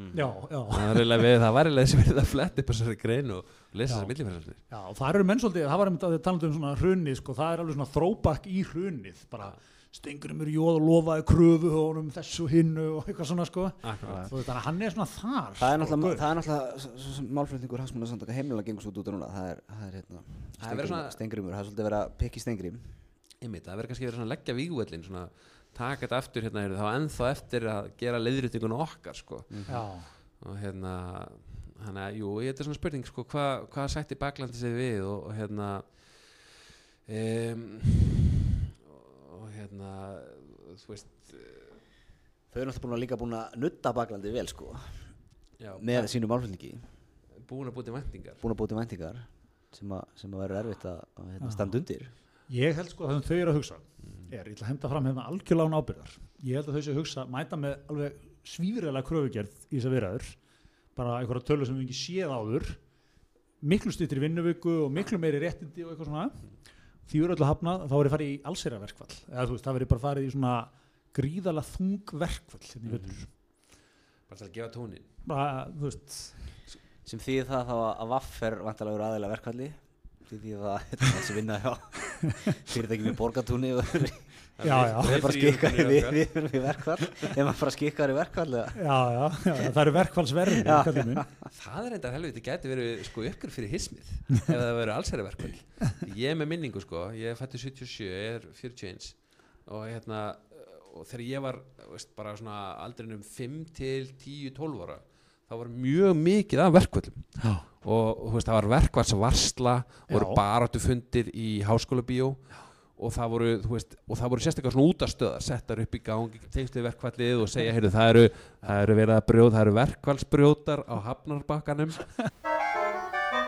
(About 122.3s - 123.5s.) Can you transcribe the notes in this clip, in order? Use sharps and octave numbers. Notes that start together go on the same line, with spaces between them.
D#4 C#5 E5
F5 G5 G#5 C#6
G#3 F4 A4 F5
F#4
D5 F#5 G5
B3 C5 D#5 D6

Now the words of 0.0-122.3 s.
já, já, það var við, það var eiginlega þessi verið að fletta upp þessari grein og lesa þessari millík fyrir sögnum já, og það eru menn svolítið, það var einmitt að þið talandi um svona hrunið sko, það er alveg svona throwback í hrunið bara stengurum er jóð og lofaði kröfu og honum þessu hinnu og eitthvað svona sko. Akkurat. Þú veist, þannig að hann er svona þar Það er sko, náttúrulega, er málflutningur hagsmunna samtaka heimilega gengur svo út núna, það er, það er hérna Það er verið svona- Stengrimur, það er svolítið verið að pikki Stengrim Einmitt, það verður kannski verið svona að leggja vígvöllin svona taka þetta aftur hérna þá ennþá eftir að gera leiðréttinguna okkar sko. já, og hérna hann að, jú, þetta er svona spurning sko, hvað hva sætti baklandi sig við og, og hérna um, og hérna þú veist Þau eru náttúrulega búin að líka búin að nutta baklandi vel sko. Já, með sínu málflutningi, búin að búti væntingar. Búin að búti væntingar sem að, sem að verður erfitt að, hérna, standa undir. Ég held sko að það þau eru að hugsa er, ég ætla að henda fram hérna algjörlega án ábyrðar ég held að þau séu að hugsa, mæta með alveg svífriðlega kröfugerð í þess að viðræður bara einhverja tölu sem við ekki séð áður miklu stýttir vinnuviku og miklu meiri réttindi og eitthvað svona því eru öllu að hafna, þá verið farið í allsera verkfall eða þú veist, það verið bara farið í svona gríðalega þung verkfall hérna í veitur bara til að gefa tónin bara, þú veist sem þýðir það þá að- að vaff er vantalega verið aðeila verkvalli því því að það er þessi vinna hjá fyrirtæki með borgatúni og við Já, já. erum bara skikkar við, við erum í verkvall ef maður bara skikkar í verkvall eða? já, já, það eru verkfallsverði Já. kallinn minn. það er enda helviti gæti verið sko uppgjör fyrir hismið ef það verið allsæri verkvöld ég er með minningu sko, ég er fættur 77 ég er 41 og hérna og þegar ég var veist, bara svona aldrinum 5 til 10, 12 ára þá var mjög mikið af verkvöldum Já. og veist, það var verkvallsvarsla voru Já. baráttu fundir í háskóla bíó og voru, og það voru sérstaklega svona útastöðar settar upp í gangi, tengslu verkvallið og segja, heyrðu, það eru, það eru verið að brjóð, það eru verkvallsbrjótar á hafnarbakkanum.